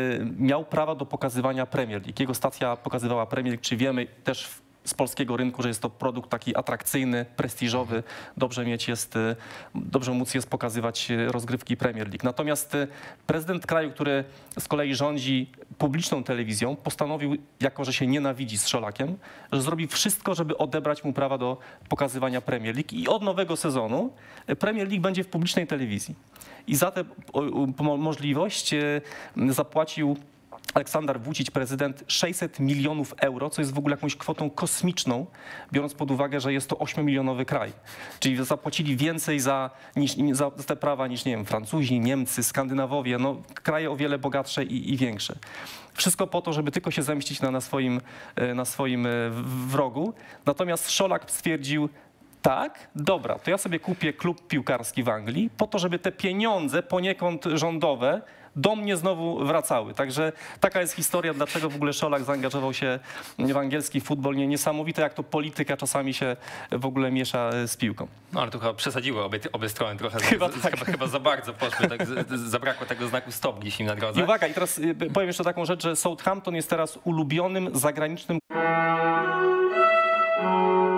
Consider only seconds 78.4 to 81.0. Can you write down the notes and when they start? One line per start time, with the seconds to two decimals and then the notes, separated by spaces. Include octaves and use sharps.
78.51 E3
79.20 F#4
79.70 E5
80.36 F#3 G#4